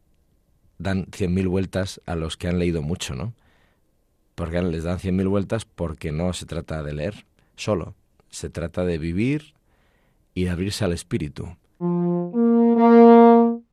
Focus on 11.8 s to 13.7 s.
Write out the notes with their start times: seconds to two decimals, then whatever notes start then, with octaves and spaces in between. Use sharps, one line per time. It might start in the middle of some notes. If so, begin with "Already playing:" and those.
Already playing: F3
12.34 A#3
12.75 A#3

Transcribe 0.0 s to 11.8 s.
dan cien mil vueltas a los que han leído mucho, ¿no? Porque les dan cien mil vueltas porque no se trata de leer solo, se trata de vivir y de abrirse al espíritu.